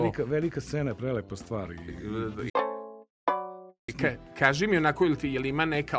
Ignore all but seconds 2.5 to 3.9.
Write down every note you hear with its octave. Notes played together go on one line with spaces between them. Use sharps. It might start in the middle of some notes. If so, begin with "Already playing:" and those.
A3 C#4 C5
F#3 D5 B5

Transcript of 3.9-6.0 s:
I Ka, kaži mi onako, jel, ti, jel ima neka